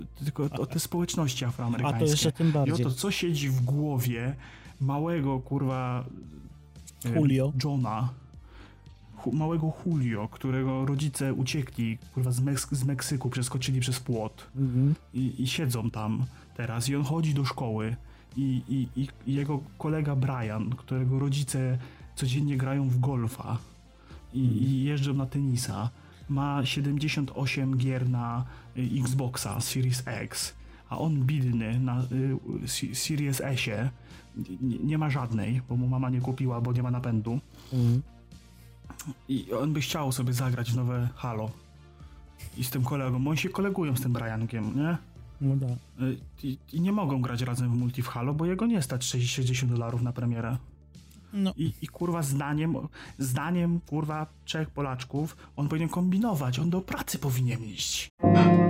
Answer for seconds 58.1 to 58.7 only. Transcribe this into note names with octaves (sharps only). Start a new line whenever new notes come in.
G#1 F3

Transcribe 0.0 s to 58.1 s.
tylko o te społeczności A afroamerykańskie. to jeszcze tym I bardziej. o to, co siedzi w głowie małego, kurwa... e, Julio. Johna. Małego Julio, którego rodzice uciekli, kurwa, z, Meks- z Meksyku, przeskoczyli przez płot Mhm. i, i siedzą tam teraz i on chodzi do szkoły i, i, i, jego kolega Brian, którego rodzice codziennie grają w golfa i, i jeżdżą na tenisa, ma 78 gier na y, Xboxa Series X, a on bidny na y, Series S-ie nie, nie ma żadnej, bo mu mama nie kupiła, bo nie ma napędu. Mhm. I on by chciał sobie zagrać w nowe Halo. I z tym kolegą, bo oni się kolegują z tym Briankiem, nie? No tak. Y, I, I nie mogą grać razem w multi w Halo, bo jego nie stać 60 dolarów na premierę. No, I, I kurwa zdaniem, zdaniem kurwa trzech Polaczków, on powinien kombinować, on do pracy powinien iść.